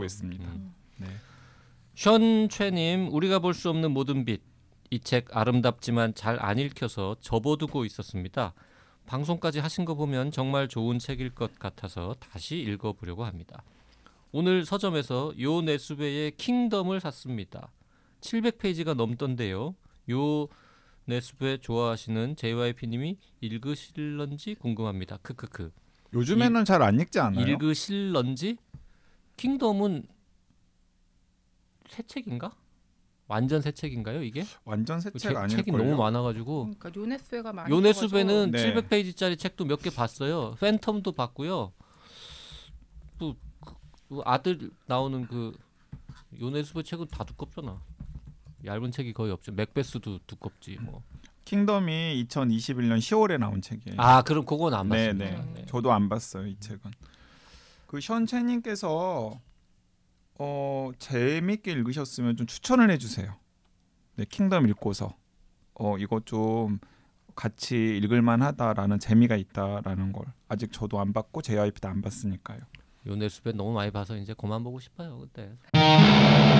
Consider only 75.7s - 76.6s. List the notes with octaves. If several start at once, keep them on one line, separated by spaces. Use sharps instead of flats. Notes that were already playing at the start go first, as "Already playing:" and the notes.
D#3
D2 G#3